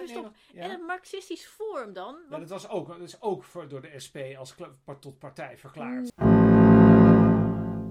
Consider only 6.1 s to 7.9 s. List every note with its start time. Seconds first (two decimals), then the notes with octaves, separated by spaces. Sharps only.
6.21 A1 F3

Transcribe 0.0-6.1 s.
even stop. ja. En het marxistisch forum dan? Ja, Want, dat, was ook, dat is ook voor, door de SP als tot partij verklaard.